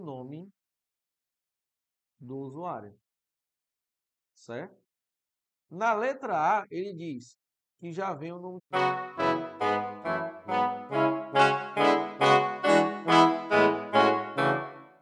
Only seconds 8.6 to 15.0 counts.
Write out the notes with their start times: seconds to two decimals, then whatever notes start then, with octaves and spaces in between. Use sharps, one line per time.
8.73 C#3 F#3 B3 F#4
9.17 F#2 C#3 E3 B3 E4
9.60 G#2 G#3 B3
10.04 F#2 E3 A3 E4
10.47 G#2 F#3 B3
10.90 C#3 G#3 C#4 E4
11.33 C#3 G#3 C#4 F#4
11.77 D3 G#3 B3 E4
12.20 C#3 G#3 B3 F#4
12.64 E3 G#3 D4 F#4
13.07 E3 G#3 B3 E4
13.50 A2 E3 G#3 B3
13.93 A2 G#3 C#4 F#4
14.37 C#3 E3 A3 D4 F#4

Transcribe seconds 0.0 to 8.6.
nome do usuário. Certo? Na letra A, ele diz que já vem o nome